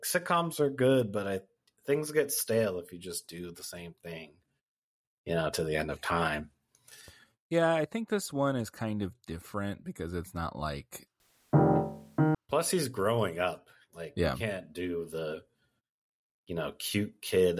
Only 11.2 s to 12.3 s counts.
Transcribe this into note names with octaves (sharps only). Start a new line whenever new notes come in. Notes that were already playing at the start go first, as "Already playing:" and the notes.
F1 F2 D#3
D#3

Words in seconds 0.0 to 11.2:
sitcoms are good, but I things get stale if you just do the same thing, you know, to the end of time. Yeah, I think this one is kind of different because it's not like.